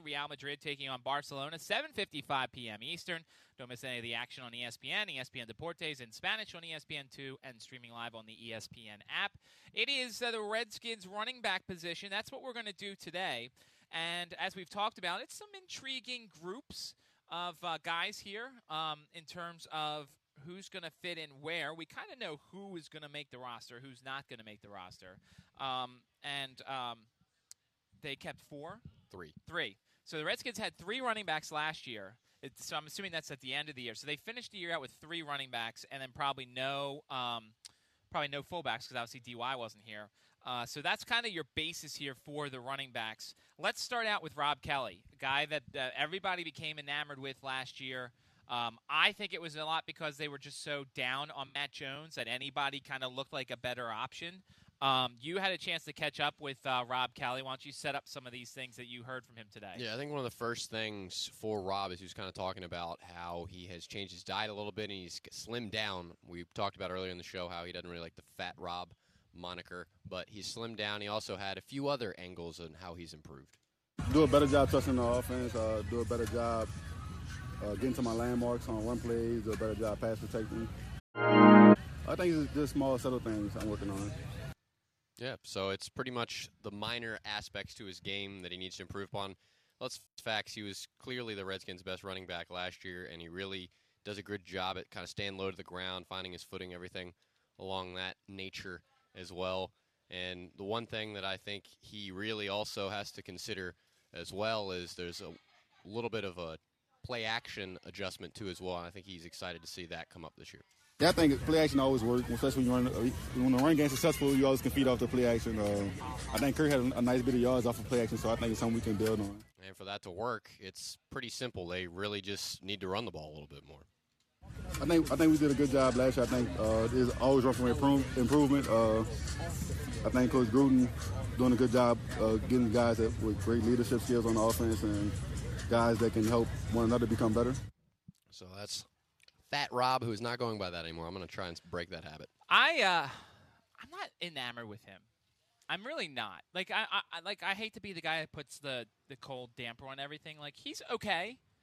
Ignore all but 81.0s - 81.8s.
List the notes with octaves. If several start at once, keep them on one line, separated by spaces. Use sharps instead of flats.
A#2 G#3 D#4 C6 F6